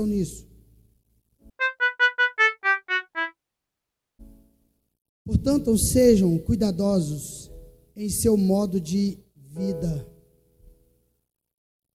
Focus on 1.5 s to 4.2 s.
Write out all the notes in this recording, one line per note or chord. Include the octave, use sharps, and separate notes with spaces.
C5
B4
B4
B4
A4
G4
F#4
E4